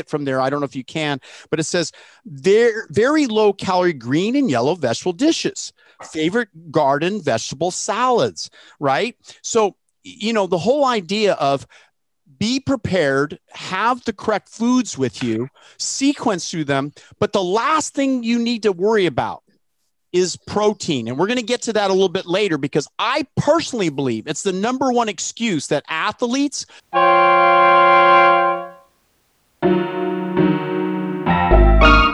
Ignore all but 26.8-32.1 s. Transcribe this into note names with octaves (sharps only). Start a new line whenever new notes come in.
F3 C#5 F5 G5 C6
D#3 F#3 F4
D3 D#3 F#3
F2 G5 A#6
G#1 F4 E5 G5
G2 A#3 D#4 C#6 D#6 F6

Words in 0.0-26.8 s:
it from there, I don't know if you can, but it says very, very low calorie green and yellow vegetable dishes, favorite garden vegetable salads, right? So, you know, the whole idea of be prepared, have the correct foods with you, sequence through them. But the last thing you need to worry about is protein. And we're going to get to that a little bit later because I personally believe it's the number one excuse that athletes,